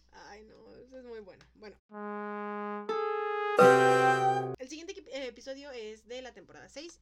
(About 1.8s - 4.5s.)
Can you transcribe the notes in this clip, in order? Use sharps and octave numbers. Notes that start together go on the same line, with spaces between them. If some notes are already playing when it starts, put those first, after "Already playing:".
G#3
G#4 A4
C3 F#3 C4 B4 G5 D#6